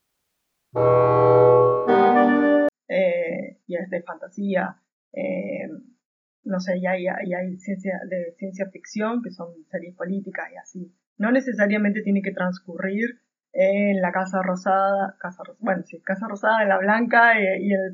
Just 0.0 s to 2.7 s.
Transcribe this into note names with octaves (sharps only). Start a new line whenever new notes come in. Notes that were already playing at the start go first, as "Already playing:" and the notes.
E2 G2 B2
D#3 G3 G#3 B3
D4 D5